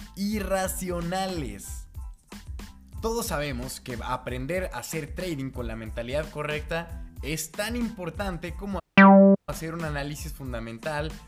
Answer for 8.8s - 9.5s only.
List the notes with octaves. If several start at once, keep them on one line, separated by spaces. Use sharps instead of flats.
G3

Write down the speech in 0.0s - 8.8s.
irracionales. Todos sabemos que aprender a hacer trading con la mentalidad correcta es tan importante como